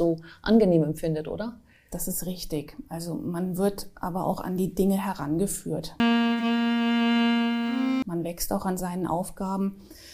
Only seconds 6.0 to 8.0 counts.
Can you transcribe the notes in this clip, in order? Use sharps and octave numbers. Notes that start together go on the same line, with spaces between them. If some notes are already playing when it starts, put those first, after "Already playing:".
Already playing: A#3
A#3
C4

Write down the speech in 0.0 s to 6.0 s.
so angenehm empfindet, oder? Das ist richtig. Also man wird aber auch an die Dinge herangeführt.